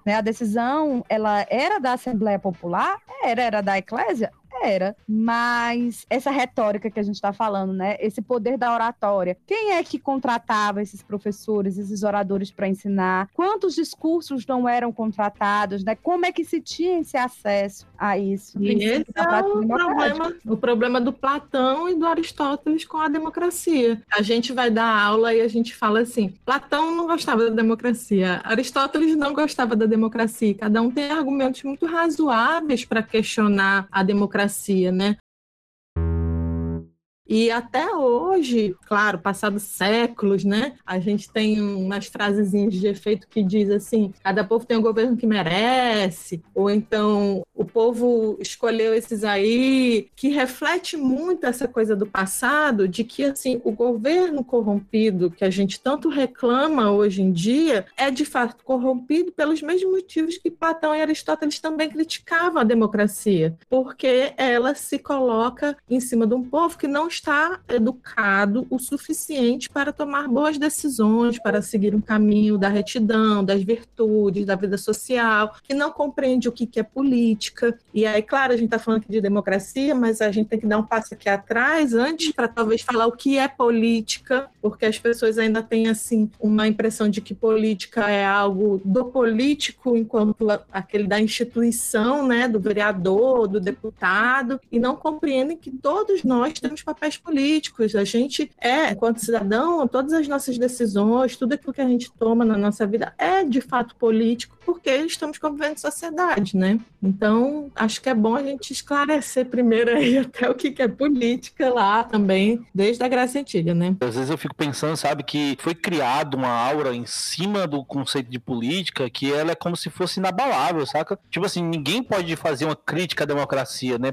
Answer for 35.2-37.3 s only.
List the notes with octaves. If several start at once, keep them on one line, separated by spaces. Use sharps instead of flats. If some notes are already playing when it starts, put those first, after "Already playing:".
E2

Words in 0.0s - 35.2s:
Né? A decisão, ela era da Assembleia Popular? Era, era da Eclésia? Era. Mas essa retórica que a gente está falando, né? Esse poder da oratória. Quem é que contratava esses professores, esses oradores para ensinar? Quantos discursos não eram contratados, né? Como é que se tinha esse acesso a isso? E esse é o problema, o problema do Platão e do Aristóteles com a democracia. A gente vai dar aula e a gente fala assim: Platão não gostava da democracia, Aristóteles não gostava da democracia. Cada um tem argumentos muito razoáveis para questionar a democracia democracia, né?